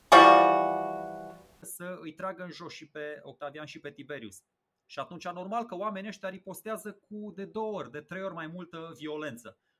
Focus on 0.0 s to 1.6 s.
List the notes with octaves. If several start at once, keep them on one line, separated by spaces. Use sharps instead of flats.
E3 F3 G3 F#4